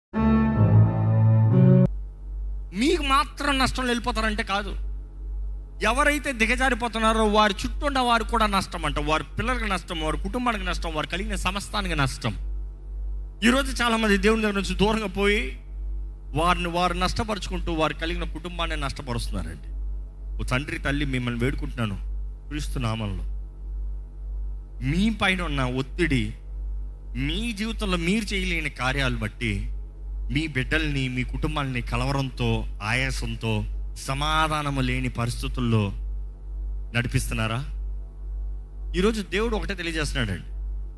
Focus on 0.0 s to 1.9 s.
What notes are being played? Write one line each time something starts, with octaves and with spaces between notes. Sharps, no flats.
C#2 A3
A1 G#2
A2
C3 F#3